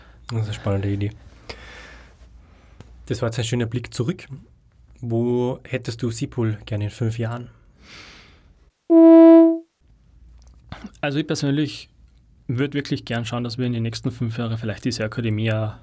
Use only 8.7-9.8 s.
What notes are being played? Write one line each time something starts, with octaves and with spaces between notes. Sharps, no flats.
E4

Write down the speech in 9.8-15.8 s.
Also ich persönlich würde wirklich gern schauen, dass wir in den nächsten fünf Jahren vielleicht diese Akademie